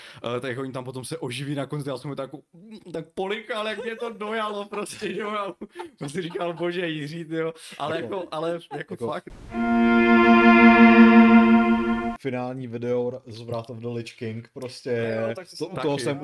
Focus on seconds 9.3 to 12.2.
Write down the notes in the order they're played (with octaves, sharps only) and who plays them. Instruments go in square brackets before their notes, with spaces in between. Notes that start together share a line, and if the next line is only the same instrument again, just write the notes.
[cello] A#3 F4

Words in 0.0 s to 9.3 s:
Uh, tak oni tam potom se oživí na konci, já jsem tak, tak polikal, jak mě to dojalo prostě, jo, já jsem si říkal, bože, Jiří, jo, ale jako, ale jako, jako fakt.